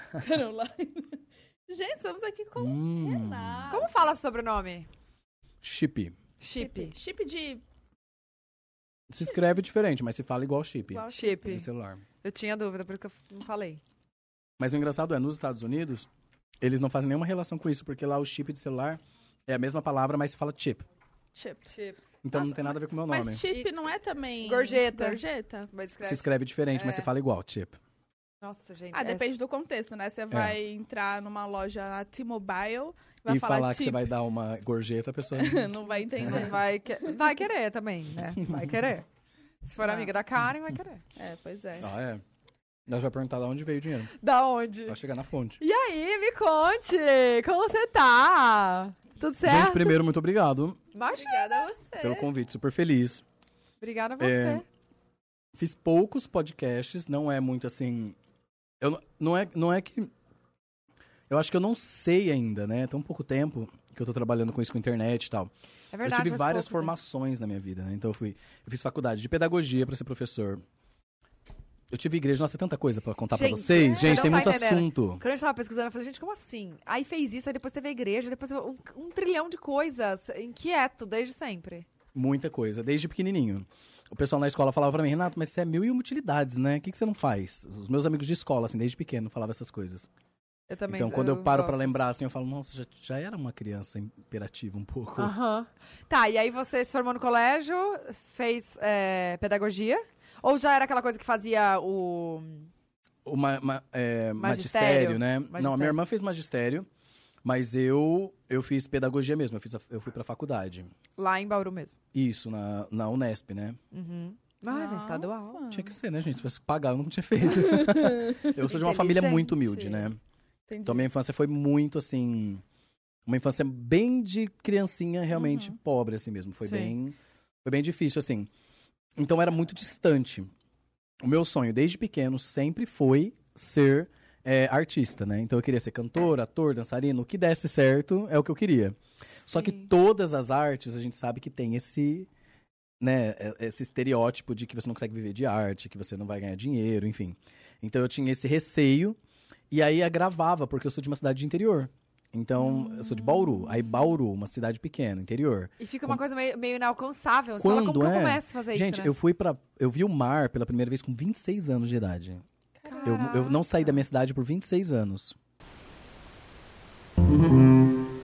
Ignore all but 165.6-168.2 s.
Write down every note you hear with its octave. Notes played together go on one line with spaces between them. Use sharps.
F2
D3
E3
C3